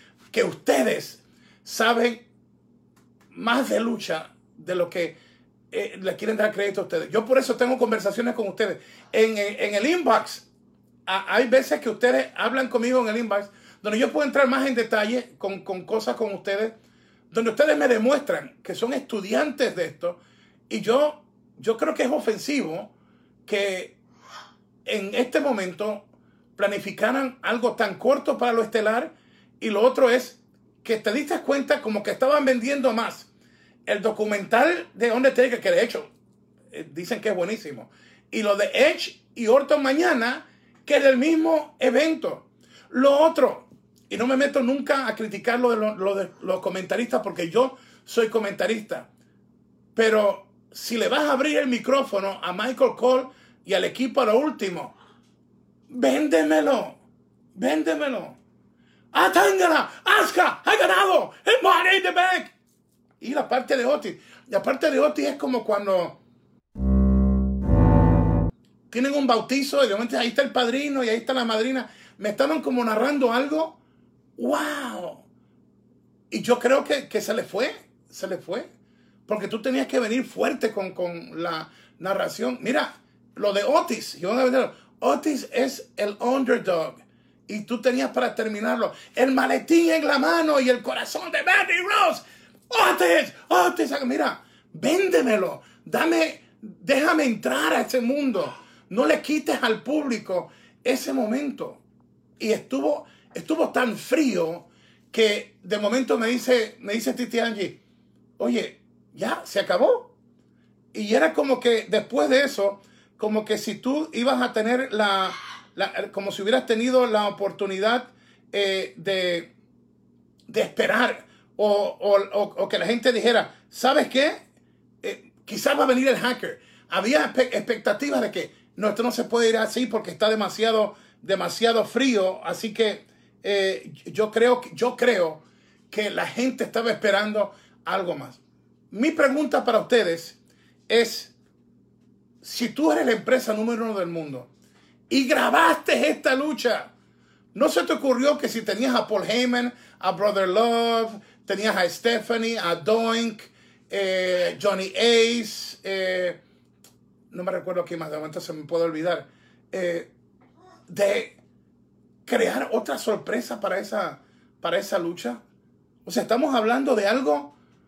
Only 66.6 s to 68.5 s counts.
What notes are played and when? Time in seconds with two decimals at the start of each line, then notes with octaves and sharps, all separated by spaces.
66.78 C2
67.65 G#1 E2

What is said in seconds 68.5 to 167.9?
tienen un bautizo y de momento ahí está el padrino y ahí está la madrina. Me estaban como narrando algo. ¡Wow! Y yo creo que, que se le fue. Se le fue. Porque tú tenías que venir fuerte con, con la narración. Mira, lo de Otis. Otis es el underdog y tú tenías para terminarlo el maletín en la mano y el corazón de Mandy Rose. Otis, Otis, mira, véndemelo, dame, déjame entrar a ese mundo. No le quites al público ese momento. Y estuvo, estuvo tan frío que de momento me dice, me dice Titi Angie, oye, ya, se acabó. Y era como que después de eso, como que si tú ibas a tener la, como si hubieras tenido la oportunidad eh, de, de, esperar o, que la gente dijera, ¿sabes qué? Eh, quizás va a venir el hacker. Había expectativas de que no, esto no se puede ir así porque está demasiado, demasiado frío. Así que eh, yo, creo, yo creo que la gente estaba esperando algo más. Mi pregunta para ustedes es, si tú eres la empresa número uno del mundo, y grabaste esta lucha. ¿No se te ocurrió que si tenías a Paul Heyman, a Brother Love, tenías a Stephanie, a Doink, eh, Johnny Ace, eh, no me recuerdo quién más, de momento se me puede olvidar, eh, de crear otra sorpresa para esa, para esa lucha? O sea, estamos hablando de algo,